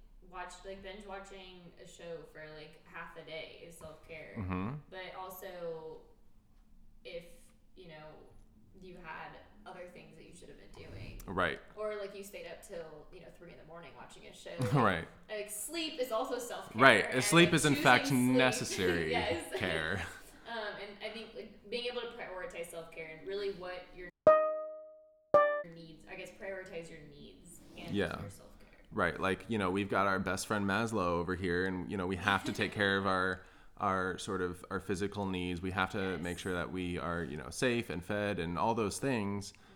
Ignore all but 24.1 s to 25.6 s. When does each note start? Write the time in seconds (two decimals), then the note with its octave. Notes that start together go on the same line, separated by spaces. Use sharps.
24.27 D#5
25.34 D5